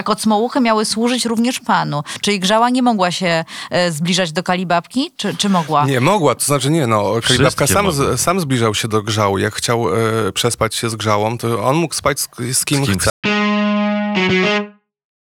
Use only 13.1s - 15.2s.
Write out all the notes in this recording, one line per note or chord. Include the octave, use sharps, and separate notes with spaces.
G#3
F#3
F#3
G#3